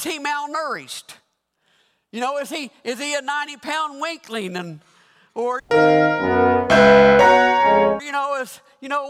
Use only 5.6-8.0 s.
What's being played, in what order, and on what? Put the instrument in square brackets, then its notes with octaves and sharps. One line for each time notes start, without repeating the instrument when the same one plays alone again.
[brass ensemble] D#3 C4 F5 [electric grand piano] A#4
[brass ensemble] F#2 B3
[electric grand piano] C#2 E5 G6 [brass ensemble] B4
[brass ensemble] B3 F#4 F#5 [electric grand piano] C#5 A#5
[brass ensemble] F2 G#3 C#4